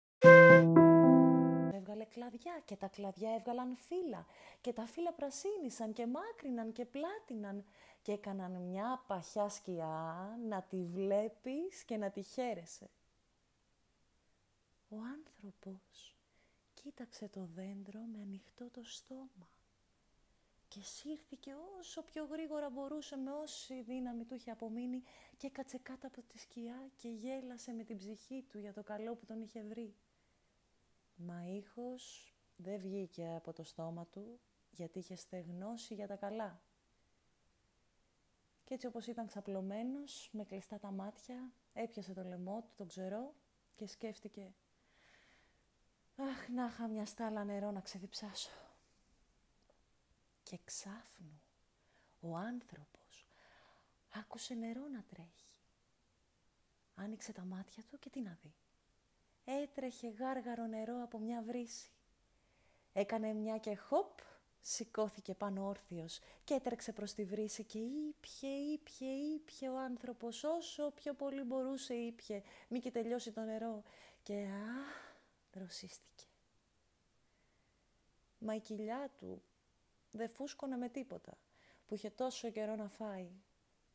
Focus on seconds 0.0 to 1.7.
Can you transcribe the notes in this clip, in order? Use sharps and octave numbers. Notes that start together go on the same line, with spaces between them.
E3 C5
E3
E4
C4